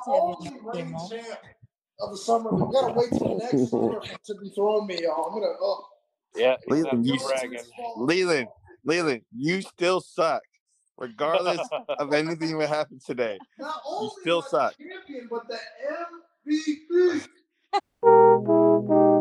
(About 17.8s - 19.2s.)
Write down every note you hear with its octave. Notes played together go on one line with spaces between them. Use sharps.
B2 G#3 G4 A#4
E4 G#4
D#4 G4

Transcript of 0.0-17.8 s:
to have you the the reigning champ of the summer. We gotta wait till the next summer to be throwing me, y'all. I'm gonna. Oh. Yeah, Leland, you- bragging. Leland, Leland, you still suck, regardless of anything that happened today. Not only still am suck. champion, but the MVP.